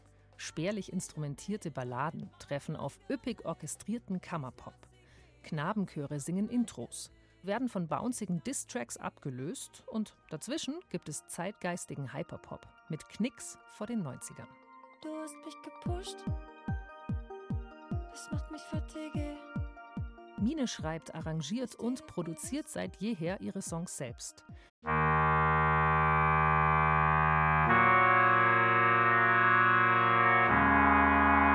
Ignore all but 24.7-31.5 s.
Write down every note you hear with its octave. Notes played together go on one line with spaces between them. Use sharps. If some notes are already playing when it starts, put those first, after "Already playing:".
D#2 D#3 A#3
A#2 F#3 A#3 F#4 C#5
D#2 C#3 G#3 C#4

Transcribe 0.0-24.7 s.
Spärlich instrumentierte Balladen treffen auf üppig orchestrierten Kammerpop. Knabenchöre singen Intros, werden von bouncigen Diss-Tracks abgelöst und dazwischen gibt es zeitgeistigen Hyperpop mit Knicks vor den 90ern. Du hast mich gepusht. Das macht mich fertig. ey. Mine schreibt, arrangiert und produziert seit jeher ihre Songs selbst.